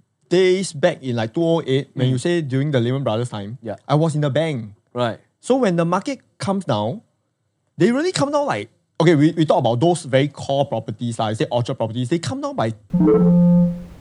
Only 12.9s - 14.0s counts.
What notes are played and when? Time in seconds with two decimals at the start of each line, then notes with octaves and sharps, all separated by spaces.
12.93 F3
13.00 D#4
13.07 A4
13.14 F3